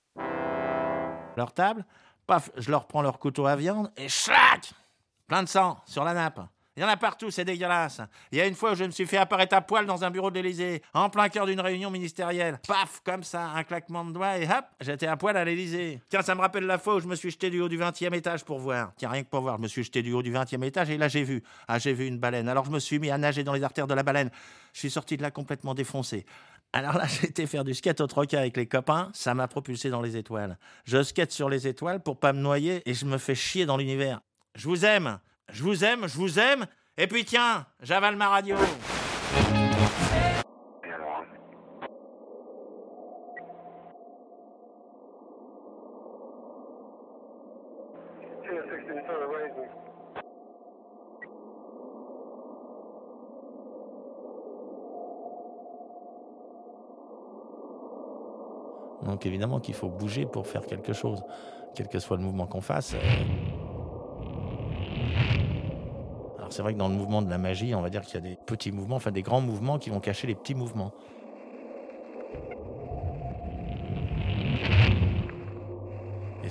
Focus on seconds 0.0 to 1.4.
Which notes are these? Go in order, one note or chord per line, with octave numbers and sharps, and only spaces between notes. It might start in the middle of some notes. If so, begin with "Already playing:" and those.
E2 G2 C3 E4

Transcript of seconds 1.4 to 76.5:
leur table. Paf, je leur prends leur couteau à viande et schlac Plein de sang sur la nappe. Il y en a partout, c'est dégueulasse. Il y a une fois où je me suis fait apparaître à poil dans un bureau de l'Élysée, en plein cœur d'une réunion ministérielle. Paf, comme ça, un claquement de doigts et hop, j'étais à poil à l'Élysée. Tiens, ça me rappelle la fois où je me suis jeté du haut du 20e étage pour voir. Tiens, rien que pour voir, je me suis jeté du haut du 20e étage et là j'ai vu. Ah, j'ai vu une baleine. Alors je me suis mis à nager dans les artères de la baleine. Je suis sorti de là complètement défoncé. Alors là, été faire du skate au troca avec les copains, ça m'a propulsé dans les étoiles. Je skate sur les étoiles pour pas me noyer et je me fais chier dans l'univers. Je vous aime, je vous aime, je vous aime, et puis tiens, j'avale ma radio. Donc évidemment qu'il faut bouger pour faire quelque chose, quel que soit le mouvement qu'on fasse. Alors c'est vrai que dans le mouvement de la magie, on va dire qu'il y a des petits mouvements, enfin des grands mouvements qui vont cacher les petits mouvements. Et